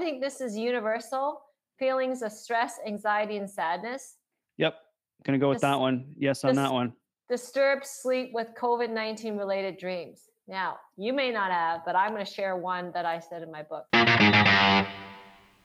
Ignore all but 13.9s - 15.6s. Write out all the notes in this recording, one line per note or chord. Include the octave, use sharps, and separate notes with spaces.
A#2
A#2
G#2
G#2
G2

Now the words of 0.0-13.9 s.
think this is universal feelings of stress, anxiety, and sadness. yep. Gonna go with This- that one. Yes, on this- that one. Disturbed sleep with COVID 19 related dreams. Now, you may not have, but I'm going to share one that I said in my book.